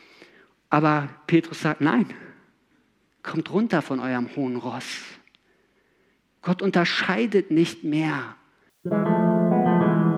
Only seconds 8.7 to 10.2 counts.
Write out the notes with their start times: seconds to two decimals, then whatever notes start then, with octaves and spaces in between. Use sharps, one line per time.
8.85 F3
8.91 E3 G#3
9.06 F3 A3
9.51 G#3 B3
9.66 F3 A3
9.81 E3 G#3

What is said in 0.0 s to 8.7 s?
Aber Petrus sagt, nein, kommt runter von eurem hohen Ross. Gott unterscheidet nicht mehr